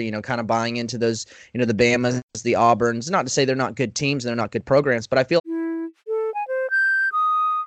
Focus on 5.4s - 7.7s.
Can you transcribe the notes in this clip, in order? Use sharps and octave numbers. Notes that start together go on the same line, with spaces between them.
E4
A4
G#5
C5
G6
D#6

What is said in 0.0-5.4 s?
You know, kind of buying into those, you know, the Bama's, the Auburns. Not to say they're not good teams and they're not good programs, but I feel